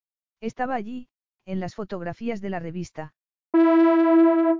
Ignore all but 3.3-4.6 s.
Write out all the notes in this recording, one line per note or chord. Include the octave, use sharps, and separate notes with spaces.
E4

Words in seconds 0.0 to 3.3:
Estaba allí, en las fotografías de la revista,